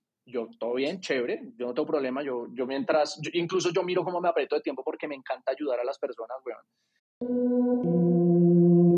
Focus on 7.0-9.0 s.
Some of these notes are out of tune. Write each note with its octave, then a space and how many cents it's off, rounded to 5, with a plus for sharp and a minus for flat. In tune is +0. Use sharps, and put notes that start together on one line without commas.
B3 -5
F3 -15